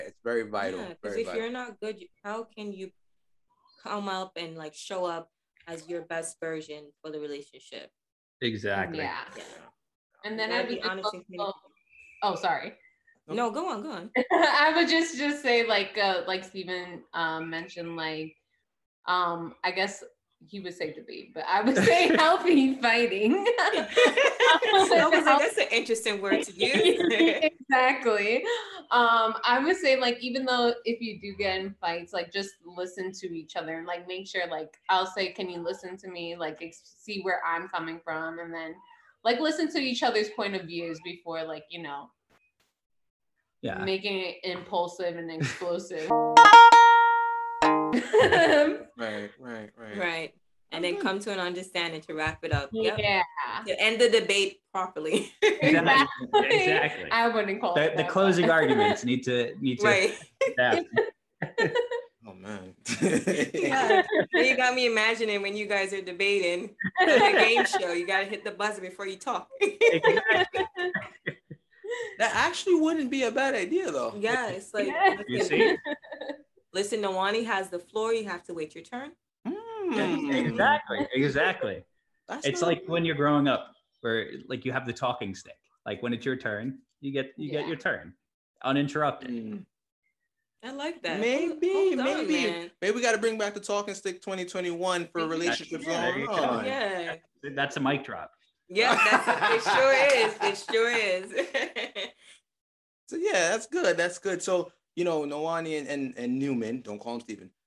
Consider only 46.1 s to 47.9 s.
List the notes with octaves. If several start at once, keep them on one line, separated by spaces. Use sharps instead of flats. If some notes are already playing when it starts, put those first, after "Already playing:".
Already playing: D#3 A#3
A#4
G#4
A#4
A#4
D#3 G#3